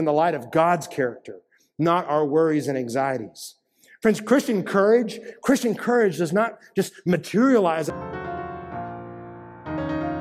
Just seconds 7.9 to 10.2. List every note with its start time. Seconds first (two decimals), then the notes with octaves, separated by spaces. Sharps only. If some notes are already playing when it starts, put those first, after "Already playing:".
Already playing: F1 D#2 C#3 F#3 C5
8.01 A4
8.13 F#4
8.24 F4
8.37 F#4
8.72 A#1 A#2 F3 F4
9.65 F1 D#2 D#3 D#4
9.78 C#4
9.89 D#4
10.01 F4